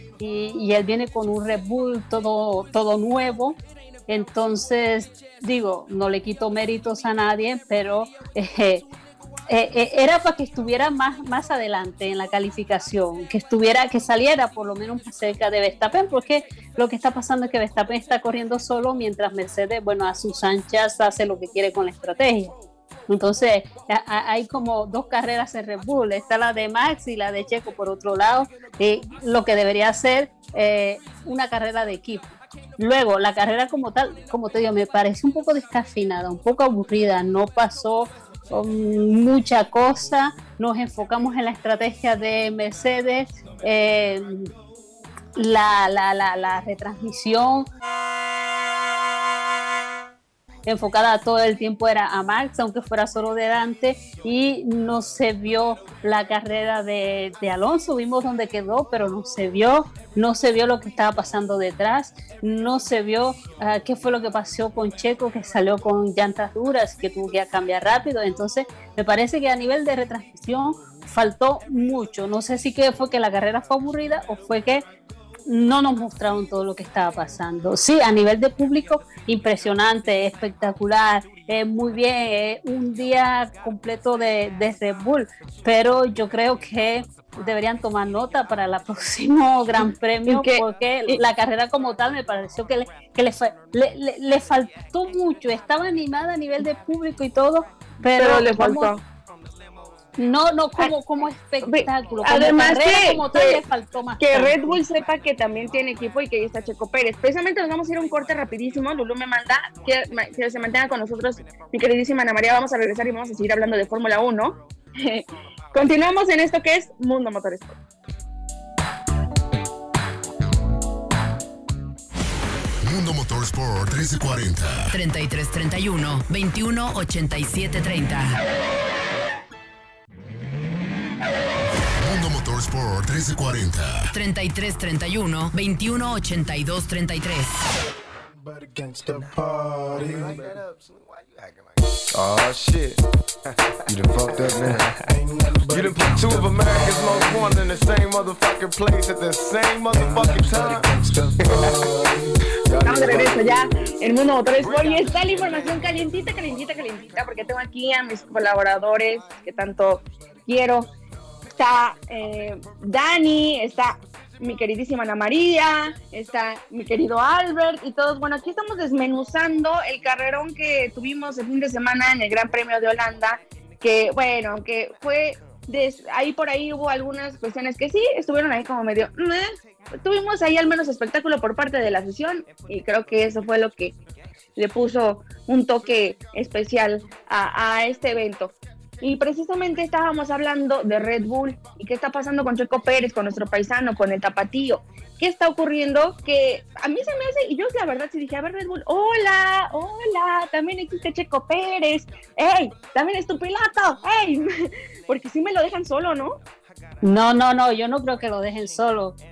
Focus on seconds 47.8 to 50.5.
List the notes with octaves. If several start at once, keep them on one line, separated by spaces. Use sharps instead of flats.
B3 F5 C6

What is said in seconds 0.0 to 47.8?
y, él viene con un Red Bull todo, todo nuevo. Entonces, digo, no le quito méritos a nadie, pero eh, eh, eh, era para que estuviera más, más adelante en la calificación, que estuviera, que saliera por lo menos más cerca de Verstappen, porque lo que está pasando es que Verstappen está corriendo solo mientras Mercedes, bueno, a sus anchas hace lo que quiere con la estrategia. Entonces, hay como dos carreras en Red Bull, está la de Max y la de Checo por otro lado, eh, lo que debería ser una carrera de equipo. Luego, la carrera como tal, como te digo, me parece un poco descafinada, un poco aburrida, no pasó mucha cosa, nos enfocamos en la estrategia de Mercedes, eh, la, la, la, retransmisión